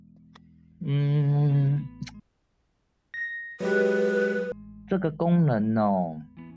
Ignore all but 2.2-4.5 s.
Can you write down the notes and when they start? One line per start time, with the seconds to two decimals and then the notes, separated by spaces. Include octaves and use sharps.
3.14 A#6
3.60 F#3 G#3 G4 B4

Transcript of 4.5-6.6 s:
这个功能哦，